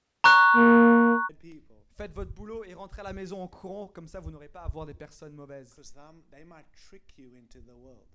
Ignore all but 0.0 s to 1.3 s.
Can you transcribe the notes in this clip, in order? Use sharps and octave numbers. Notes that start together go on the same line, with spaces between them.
A#5 C#6 F#6
A#3